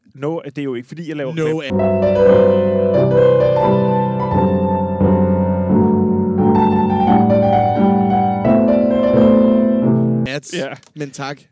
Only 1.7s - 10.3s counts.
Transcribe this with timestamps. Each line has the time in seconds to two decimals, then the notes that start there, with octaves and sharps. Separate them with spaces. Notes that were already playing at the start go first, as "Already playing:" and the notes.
Already playing: G2 F#3 C4
1.79 E5
2.02 D5
2.15 B4
2.25 G2 F#3 C4 C5
2.94 C3 E3 G3 D5
3.11 B4
3.17 C5
3.40 D5
3.56 A5
3.63 C3 E3 G3 B5
4.20 B5
4.31 F#2 D3 G3 C4 A5
5.00 F#2 D3 G3 C4
5.69 G2 D3 F#3 A3
6.38 G2 D3 F#3 A3 G5
6.55 A5
6.72 A5
6.90 G5
7.00 G5
7.07 A2 G3 D4 F#5
7.30 D5
7.43 G5
7.53 F#5
7.75 A2 G3 D4 G5
8.10 F#5
8.45 B2 A3 C4 E4 E5
8.68 D5
8.90 C5
9.03 D5
9.13 B2 A3 C4 E4 C5
9.82 C3 E3 A3